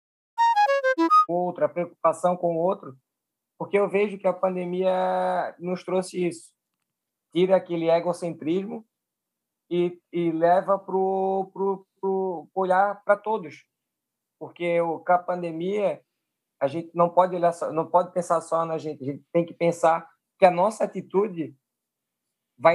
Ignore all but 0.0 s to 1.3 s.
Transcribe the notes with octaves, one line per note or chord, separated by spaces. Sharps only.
A#5
G#5
C#5
C5
E4
D#6